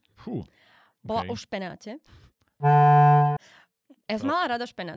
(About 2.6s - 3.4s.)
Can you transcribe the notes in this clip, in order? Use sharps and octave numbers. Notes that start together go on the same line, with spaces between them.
D3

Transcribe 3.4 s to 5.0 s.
Ja som mala rada špenát.